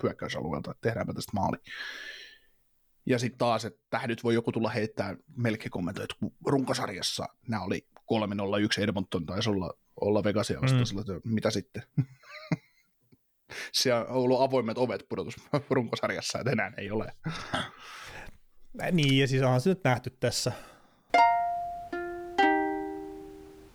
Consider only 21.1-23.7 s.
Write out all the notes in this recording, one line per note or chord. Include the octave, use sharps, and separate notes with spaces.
F5 A#5
F4
D#4 G4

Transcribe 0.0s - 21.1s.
hyökkäysalueelta, että tehdäänpä tästä maali. Ja sitten taas, että tähän nyt voi joku tulla heittää melkein kommentoida, että kun runkosarjassa nämä oli 3-0-1 Edmonton taisi olla, olla Vegasia vastaan, mm. mitä sitten? Siellä on ollut avoimet ovet pudotus runkosarjassa, että enää ei ole. Niin, ja siis onhan se nyt nähty tässä,